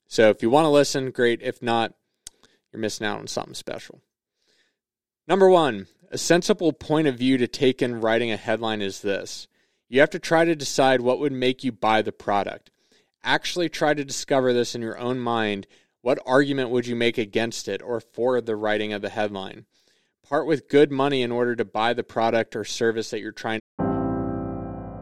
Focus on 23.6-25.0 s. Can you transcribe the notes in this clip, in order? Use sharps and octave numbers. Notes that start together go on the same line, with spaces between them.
A1 G2 G3 C4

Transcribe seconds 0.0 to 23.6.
So if you want to listen, great. If not, you're missing out on something special. Number one, a sensible point of view to take in writing a headline is this you have to try to decide what would make you buy the product. Actually, try to discover this in your own mind. What argument would you make against it or for the writing of the headline? Part with good money in order to buy the product or service that you're trying